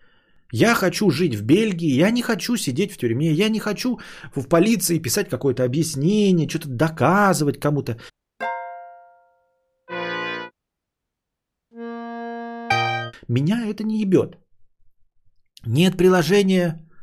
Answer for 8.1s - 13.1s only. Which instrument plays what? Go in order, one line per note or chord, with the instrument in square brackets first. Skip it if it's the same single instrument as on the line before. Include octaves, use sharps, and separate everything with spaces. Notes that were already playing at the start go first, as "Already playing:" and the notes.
[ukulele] C5 F5 A#5
[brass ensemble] A#1 F3 B4
[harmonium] A#3
[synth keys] A#2 D#5 G6 [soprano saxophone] G5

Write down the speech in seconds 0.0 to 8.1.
Я хочу жить в Бельгии, я не хочу сидеть в тюрьме, я не хочу в полиции писать какое-то объяснение, что-то доказывать кому-то.